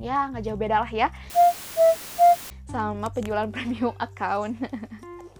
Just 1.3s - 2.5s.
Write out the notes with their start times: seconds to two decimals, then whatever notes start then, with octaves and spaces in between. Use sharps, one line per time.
1.35 F5
1.77 E5
2.19 F5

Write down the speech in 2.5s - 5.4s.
sama penjualan premium account.